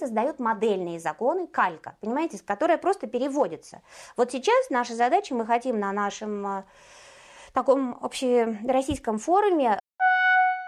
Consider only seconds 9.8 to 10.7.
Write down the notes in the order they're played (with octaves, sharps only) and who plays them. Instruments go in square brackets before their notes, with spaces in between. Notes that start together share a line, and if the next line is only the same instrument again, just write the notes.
[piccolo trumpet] F#5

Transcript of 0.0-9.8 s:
создают модельные законы, калька, понимаете, которая просто переводится. Вот сейчас наша задача, мы хотим на нашем э, таком общероссийском форуме